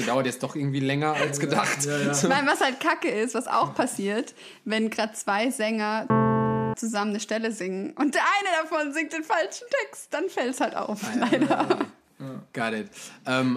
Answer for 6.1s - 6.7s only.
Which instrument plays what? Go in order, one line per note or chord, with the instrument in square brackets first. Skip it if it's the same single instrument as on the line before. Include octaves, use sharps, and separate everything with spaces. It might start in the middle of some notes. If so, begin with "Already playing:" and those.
Already playing: [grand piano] C3 A3